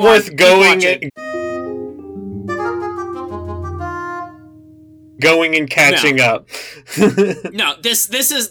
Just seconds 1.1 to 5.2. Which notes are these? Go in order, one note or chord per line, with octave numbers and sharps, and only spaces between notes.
C4 D#5
F4
C4
G#4
D4
G4
G3
G#2
F4 D5
G#4
F4 A#4
F4 G#4
F4 G4
C4 D#4
F2 G#3
F2 G#3
D3 G4
D#4 F4